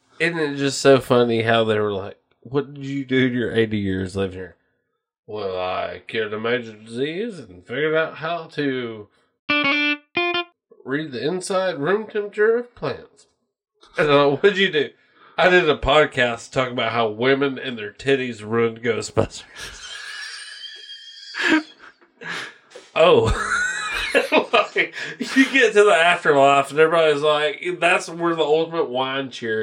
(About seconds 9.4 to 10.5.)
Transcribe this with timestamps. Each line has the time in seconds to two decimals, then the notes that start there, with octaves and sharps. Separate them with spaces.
9.50 D4
9.64 C#4
9.72 D4
10.17 F4
10.34 F4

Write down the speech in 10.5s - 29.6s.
read the inside room temperature of plants. And I'm like, what'd you do? I did a podcast talking about how women and their titties ruined Ghostbusters. oh. like, you get to the afterlife, and everybody's like, "That's where the ultimate wine cheer